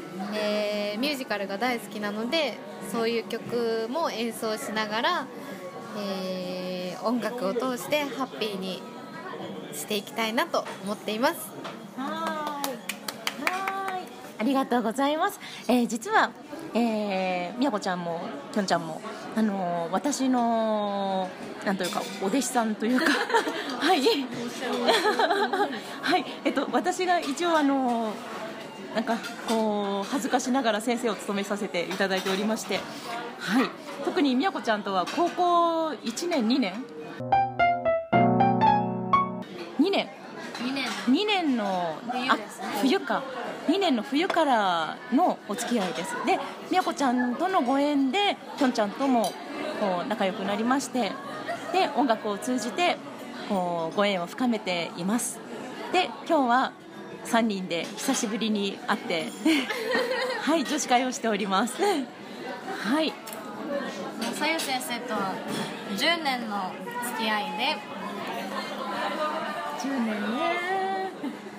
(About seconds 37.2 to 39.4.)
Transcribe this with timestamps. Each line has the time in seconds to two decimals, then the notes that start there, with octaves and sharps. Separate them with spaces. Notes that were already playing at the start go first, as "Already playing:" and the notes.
Already playing: B2 C4
37.32 G5
37.59 F5
37.85 E5
38.12 B2 F#3 A3 F5
38.40 G5
38.61 A5
38.67 G#5
39.13 C#6